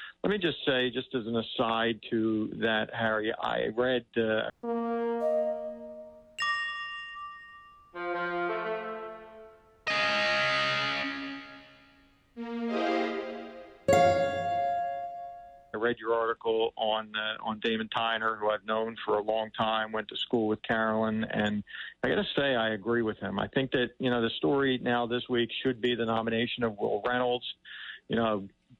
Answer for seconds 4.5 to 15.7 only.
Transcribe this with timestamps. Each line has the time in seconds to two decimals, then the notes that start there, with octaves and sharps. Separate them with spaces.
4.64 A#3
5.21 D#5
6.39 D6 A#6 F7
7.95 F3
8.13 F3
8.49 A3
8.64 A3
9.88 C#4 D#5
12.35 A#3
12.66 E4 G4 G#4 C5 D#5 F5
13.88 C#5 F5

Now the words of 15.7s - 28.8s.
read your article on uh, on Damon Tyner, who I've known for a long time, went to school with Carolyn, and I got to say I agree with him. I think that you know the story now this week should be the nomination of Will Reynolds. You know,